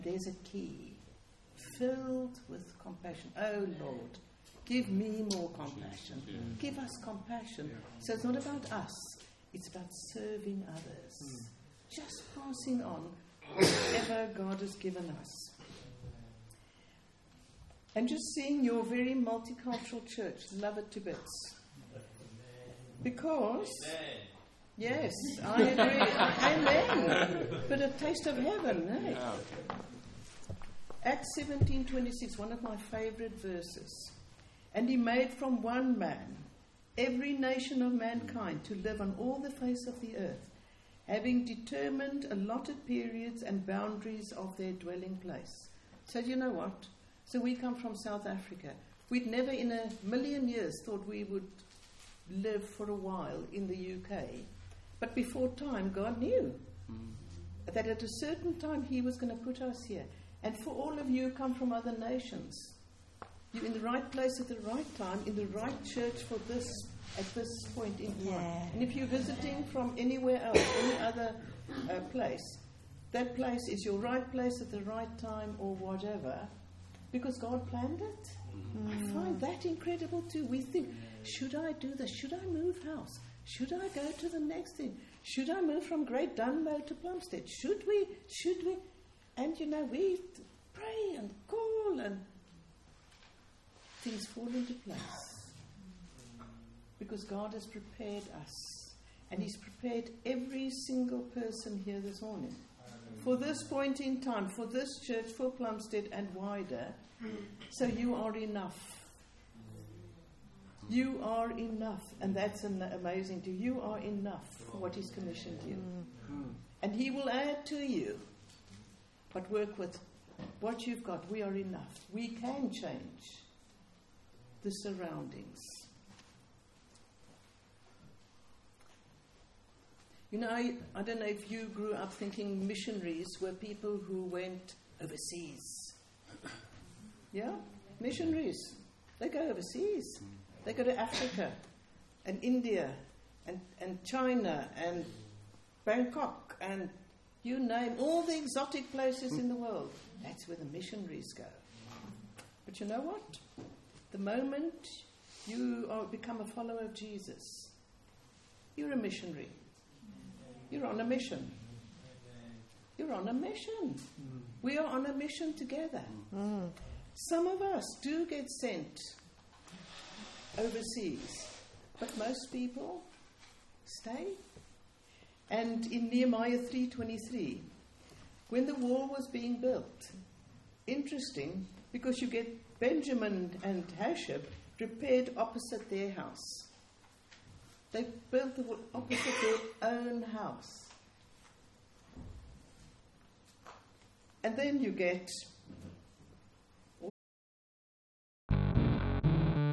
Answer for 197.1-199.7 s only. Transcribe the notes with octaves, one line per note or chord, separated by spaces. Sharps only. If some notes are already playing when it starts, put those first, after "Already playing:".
G1
E1 B1 A#2 D3
F#1
G1 D3 E3
D3